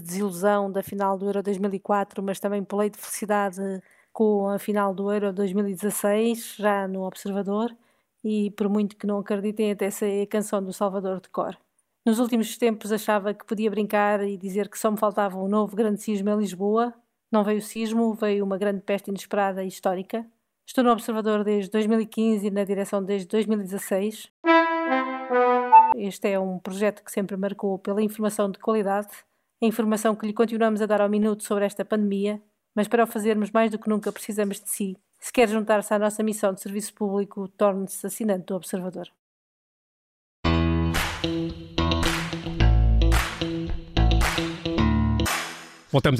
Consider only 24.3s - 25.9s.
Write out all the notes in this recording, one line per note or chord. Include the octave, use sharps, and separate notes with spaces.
E4
C4
B3
A5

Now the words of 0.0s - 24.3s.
desilusão da final do Euro 2004, mas também pulei de felicidade com a final do Euro 2016, já no Observador, e por muito que não acreditem, até sei a canção do Salvador de cor. Nos últimos tempos achava que podia brincar e dizer que só me faltava um novo grande sismo em Lisboa. Não veio o sismo, veio uma grande peste inesperada e histórica. Estou no Observador desde 2015 e na direção desde 2016.